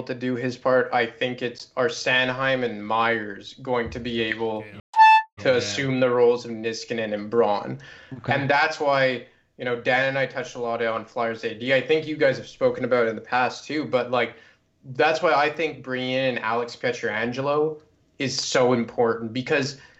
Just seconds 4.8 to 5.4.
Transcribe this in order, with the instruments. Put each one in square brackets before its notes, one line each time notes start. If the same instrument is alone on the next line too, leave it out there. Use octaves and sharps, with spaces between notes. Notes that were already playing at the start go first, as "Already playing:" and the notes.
[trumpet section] A5